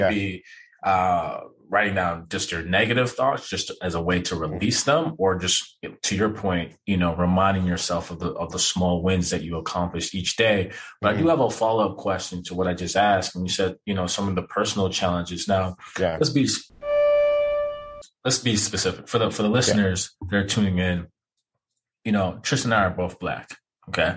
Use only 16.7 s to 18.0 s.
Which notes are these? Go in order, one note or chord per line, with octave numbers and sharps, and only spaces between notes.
D5